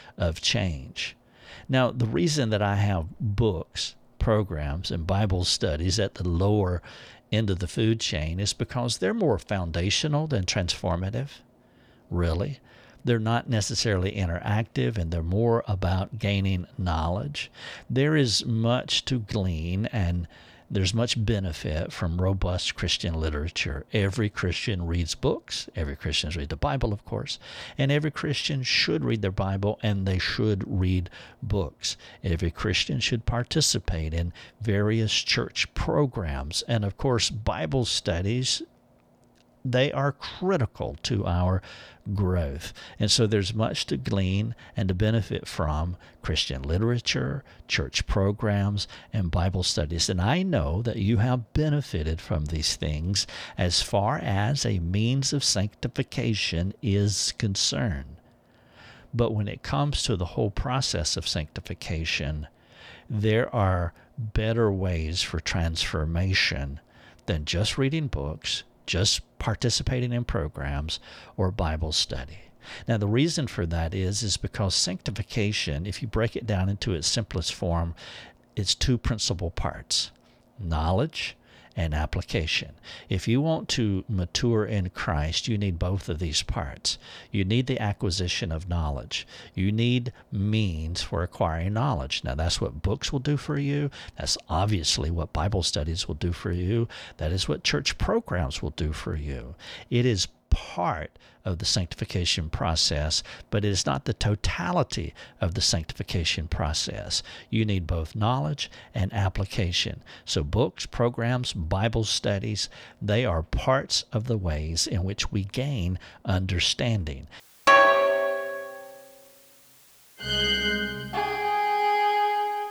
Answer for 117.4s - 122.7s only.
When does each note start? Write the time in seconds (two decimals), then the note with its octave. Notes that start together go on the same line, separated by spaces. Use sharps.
117.67 C3 G4 C#5
120.22 C2 G#3 F#6 G6 C7
121.13 G#4 G5